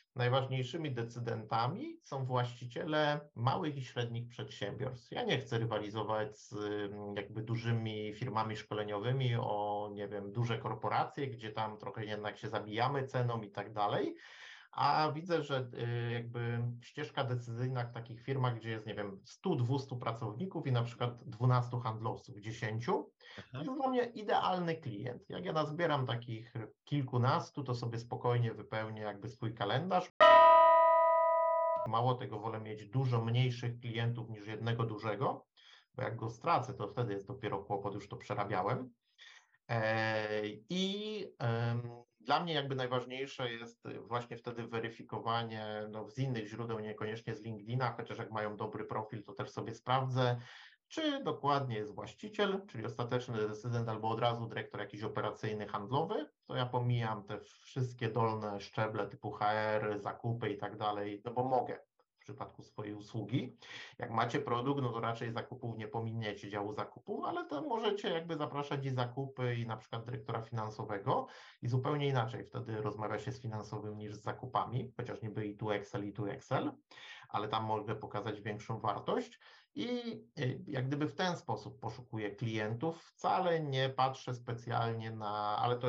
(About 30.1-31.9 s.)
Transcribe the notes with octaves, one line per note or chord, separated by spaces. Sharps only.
D#5 E5 B5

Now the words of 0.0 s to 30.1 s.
najważniejszymi decydentami są właściciele małych i średnich przedsiębiorstw. Ja nie chcę rywalizować z mm, jakby dużymi firmami szkoleniowymi o, nie wiem, duże korporacje, gdzie tam trochę jednak się zabijamy ceną i tak dalej. A widzę, że y, jakby ścieżka decyzyjna w takich firmach, gdzie jest, nie wiem, 100-200 pracowników i na przykład 12 handlowców, 10, to jest dla mnie idealny klient. Jak ja nazbieram takich kilkunastu, to sobie spokojnie wypełnię jakby swój kalendarz.